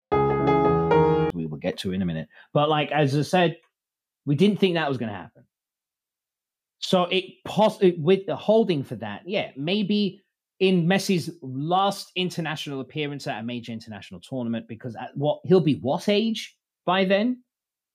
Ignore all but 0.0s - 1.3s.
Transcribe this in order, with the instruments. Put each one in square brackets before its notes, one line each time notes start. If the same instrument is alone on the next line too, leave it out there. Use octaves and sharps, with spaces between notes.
[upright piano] C#2 G#4
G#4
C#3 E3
G#4
E2 G#4
D#3 A#4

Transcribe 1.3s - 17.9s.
We will get to in a minute. But like as I said, we didn't think that was going to happen. So it pos- with the holding for that, yeah, maybe in Messi's last international appearance at a major international tournament, because at what he'll be what age by then?